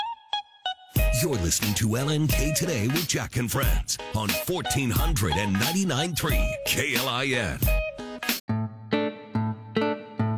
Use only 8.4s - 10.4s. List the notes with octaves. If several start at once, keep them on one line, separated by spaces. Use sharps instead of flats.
A2
A3 D4
A2
A3 D4
A2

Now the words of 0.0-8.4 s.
You're listening to LNK Today with Jack and Friends on 1499.3 KLIN.